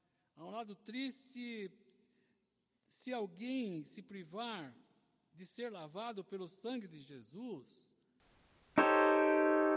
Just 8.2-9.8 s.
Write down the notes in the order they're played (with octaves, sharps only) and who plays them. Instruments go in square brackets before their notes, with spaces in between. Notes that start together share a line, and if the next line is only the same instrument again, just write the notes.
[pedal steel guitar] D#4 G4 A4 C5 C#5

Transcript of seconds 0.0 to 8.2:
há um lado triste se alguém se privar de ser lavado pelo sangue de Jesus,